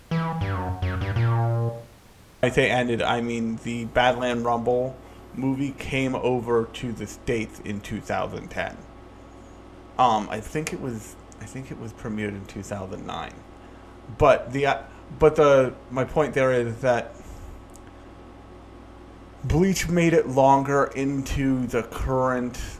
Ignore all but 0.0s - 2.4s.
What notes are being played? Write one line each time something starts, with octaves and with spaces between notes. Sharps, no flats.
E3
G2
F#2
F#2
G2
A#2